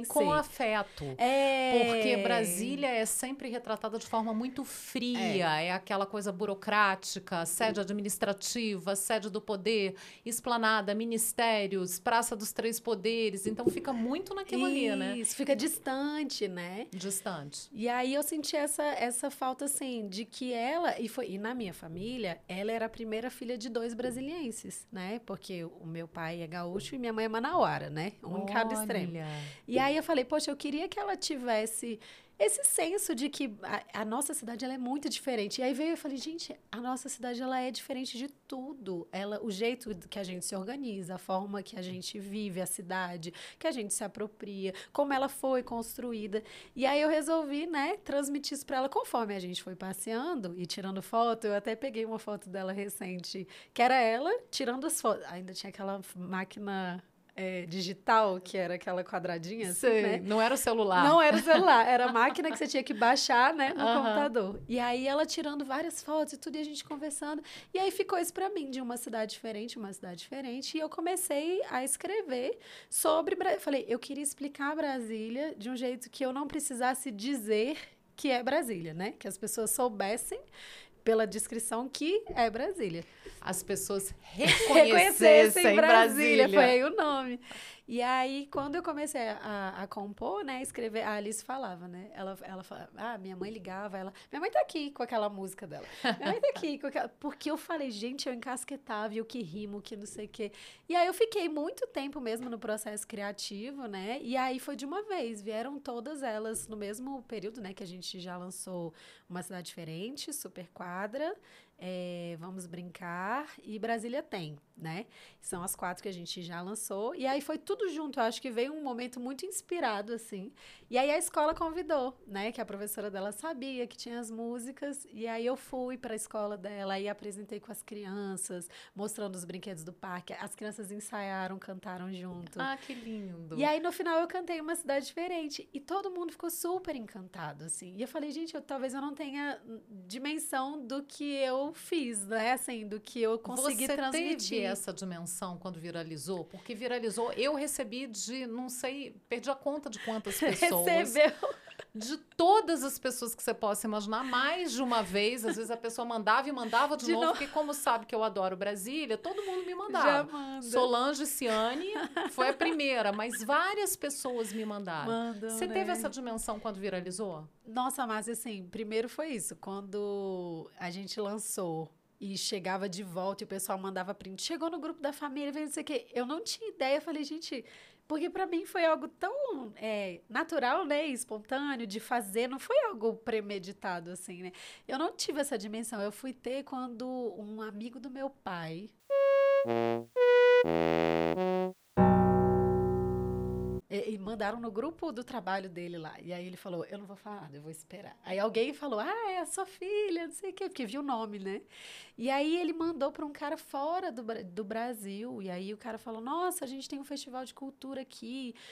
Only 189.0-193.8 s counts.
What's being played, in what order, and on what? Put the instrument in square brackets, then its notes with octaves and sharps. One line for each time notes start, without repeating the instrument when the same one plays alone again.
[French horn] C#5
A#2
B4
E2
F#3
[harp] B1 G2 E5 A5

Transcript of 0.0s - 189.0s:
E com afeto. É... Porque Brasília é sempre retratada de forma muito fria, é, é aquela coisa burocrática, sede administrativa, sede do poder, esplanada, ministérios, Praça dos Três Poderes. Então fica muito naquilo Isso, ali, né? Isso, fica distante, né? Distante. E aí eu senti essa, essa falta, assim, de que ela, e, foi, e na minha família, ela era a primeira filha de dois brasilienses, né? Porque o meu pai é gaúcho e minha mãe é manauara, né? Um em cada extremo. E aí eu falei, poxa, eu queria que ela tivesse esse senso de que a, a, nossa cidade ela é muito diferente. E aí veio eu falei, gente, a nossa cidade ela é diferente de tudo. Ela, o jeito que a gente se organiza, a forma que a gente vive a cidade, que a gente se apropria, como ela foi construída. E aí eu resolvi, né, transmitir isso para ela conforme a gente foi passeando e tirando foto. Eu até peguei uma foto dela recente, que era ela tirando as fotos. Ainda tinha aquela máquina é, digital, que era aquela quadradinha, assim, né? Não era o celular. Não era o celular, era a máquina que você tinha que baixar, né, no computador. E aí ela tirando várias fotos e tudo, e a gente conversando. E aí ficou isso para mim, de uma cidade diferente, uma cidade diferente. E eu comecei a escrever sobre... Eu falei, eu queria explicar Brasília de um jeito que eu não precisasse dizer que é Brasília, né? Que as pessoas soubessem pela descrição que é Brasília. As pessoas reconhecessem Brasília. Brasília. Foi aí o nome. E aí, quando eu comecei a, a compor, né, escrever, a Alice falava, né? Ela, ela falava, ah, minha mãe ligava, ela, minha mãe tá aqui com aquela música dela. Minha mãe tá aqui com aquela... Porque eu falei, gente, eu encasquetava, eu que rimo, que não sei o quê. E aí eu fiquei muito tempo mesmo no processo criativo, né? E aí foi de uma vez, vieram todas elas no mesmo período, né, que a gente já lançou Uma Cidade Diferente, Super 4, quadra, é, Vamos Brincar e Brasília Tem, né? São as quatro que a gente já lançou. E aí foi tudo junto. Eu acho que veio um momento muito inspirado, assim. E aí a escola convidou, né? Que a professora dela sabia que tinha as músicas. E aí eu fui para a escola dela e apresentei com as crianças, mostrando os brinquedos do parque. As crianças ensaiaram, cantaram junto. Ah, que lindo. E aí no final eu cantei uma cidade diferente. E todo mundo ficou super encantado, assim. E eu falei, gente, eu, talvez eu não tenha dimensão do que eu fiz, né? Assim, do que eu consegui Você transmitir. teve essa dimensão quando viralizou? Porque viralizou, eu recebi de, não sei, perdi a conta de quantas pessoas. Recebeu. De todas as pessoas que você possa imaginar, mais de uma vez. Às vezes a pessoa mandava e mandava de, De novo, novo. porque como sabe que eu adoro Brasília, todo mundo me mandava. Já manda. Solange Ciane foi a primeira, mas várias pessoas me mandaram. Mandam, Você né? teve essa dimensão quando viralizou? Nossa, mas assim, primeiro foi isso. Quando a gente lançou e chegava de volta e o pessoal mandava print, chegou no grupo da família, veio não sei o quê. Eu não tinha ideia. Falei, gente, porque para mim foi algo tão é, natural, né? Espontâneo de fazer, não foi algo premeditado, assim, né? Eu não tive essa dimensão. Eu fui ter quando um amigo do meu pai.